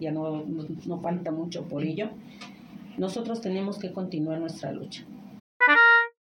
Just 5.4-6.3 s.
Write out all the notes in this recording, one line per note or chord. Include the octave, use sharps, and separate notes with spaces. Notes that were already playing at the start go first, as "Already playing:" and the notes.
B4
D4
A#4